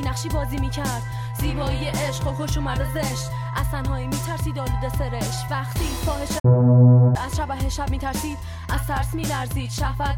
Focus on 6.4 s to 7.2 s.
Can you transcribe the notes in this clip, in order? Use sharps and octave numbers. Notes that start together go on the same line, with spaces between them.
B2